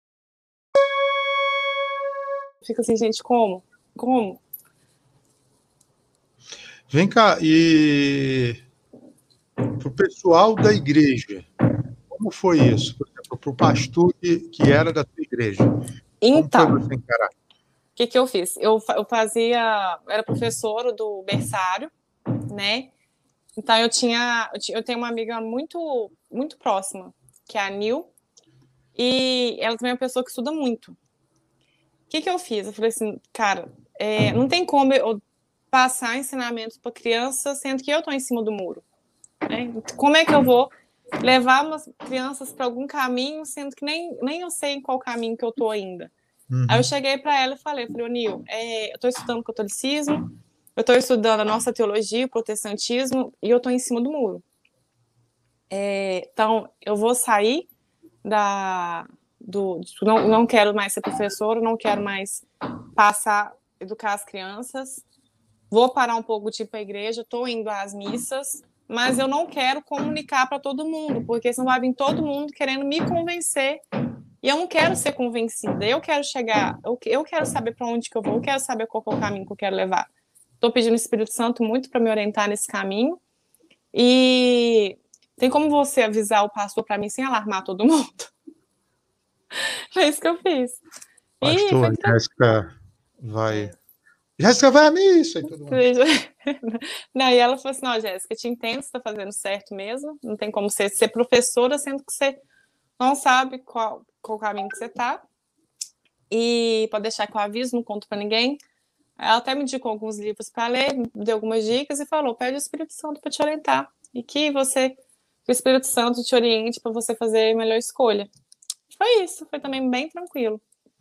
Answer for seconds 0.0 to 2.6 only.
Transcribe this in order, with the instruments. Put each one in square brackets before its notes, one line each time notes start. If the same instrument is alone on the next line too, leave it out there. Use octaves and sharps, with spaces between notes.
[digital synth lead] C#5 [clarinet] C#6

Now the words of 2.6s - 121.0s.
Fica assim, gente, como? Como? Vem cá, e para o pessoal da igreja, como foi isso? Por exemplo, para o pastor que, que era da sua igreja. Então, que, que eu fiz? Eu, eu fazia, eu era professora do berçário, né? Então eu tinha, eu tenho uma amiga muito, muito próxima, que é a Nil, e ela também é uma pessoa que estuda muito. O que, que eu fiz? Eu falei assim, cara, é, não tem como eu passar ensinamentos para criança sendo que eu estou em cima do muro. Né? Como é que eu vou levar umas crianças para algum caminho, sendo que nem, nem eu sei em qual caminho que eu estou ainda? Uhum. Aí eu cheguei para ela e falei, falei, Nil, é, eu estou estudando catolicismo, eu estou estudando a nossa teologia, o protestantismo, e eu estou em cima do muro. É, então, eu vou sair da. Do, não, não quero mais ser professor, não quero mais passar, educar as crianças. Vou parar um pouco de ir para a igreja, estou indo às missas, mas eu não quero comunicar para todo mundo, porque senão vai vir todo mundo querendo me convencer e eu não quero ser convencida. Eu quero chegar, eu, eu quero saber para onde que eu vou, eu quero saber qual é o caminho que eu quero levar. Estou pedindo o Espírito Santo muito para me orientar nesse caminho. E tem como você avisar o pastor para mim sem alarmar todo mundo? É isso que eu fiz. Pastor, e Jéssica vai. Jéssica vai a missa e tudo mais. Não, e ela falou assim: não, Jéssica, te entendo, você está fazendo certo mesmo. Não tem como você ser professora, sendo que você não sabe qual, qual caminho que você está. E pode deixar que eu aviso, não conto para ninguém. Ela até me indicou alguns livros para ler, me deu algumas dicas e falou: pede o Espírito Santo para te orientar. E que você, que o Espírito Santo te oriente para você fazer a melhor escolha. Foi isso, foi também bem tranquilo.